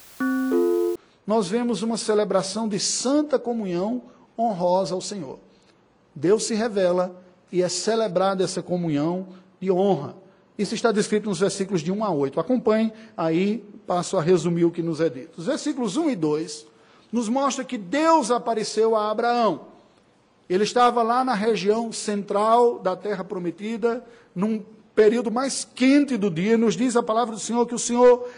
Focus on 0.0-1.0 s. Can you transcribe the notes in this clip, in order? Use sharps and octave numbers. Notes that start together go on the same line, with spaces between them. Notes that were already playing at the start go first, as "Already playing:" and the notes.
C4
F4 A4